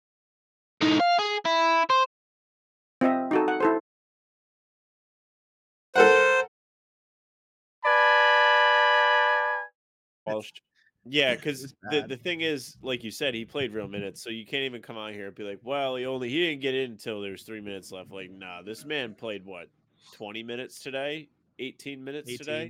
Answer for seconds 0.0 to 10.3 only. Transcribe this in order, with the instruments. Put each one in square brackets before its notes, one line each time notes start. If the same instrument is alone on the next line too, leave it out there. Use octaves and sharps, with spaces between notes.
[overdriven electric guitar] A2 D#4
F5
G#4
E4
C5
[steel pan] C4 F4 D#5 E5
D#4 F#4 A4
F#5
E4 A4 C5
[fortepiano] A4 A#4 F#5 [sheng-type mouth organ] C5
[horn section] B4 D5 G#5 A5 B5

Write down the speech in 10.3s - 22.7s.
Walsh. Yeah, because the, the thing is, like you said, he played real minutes, so you can't even come out here and be like, "Well, he only he didn't get in until there's three minutes left." Like, nah, this man played what, twenty minutes today, eighteen minutes 18, today.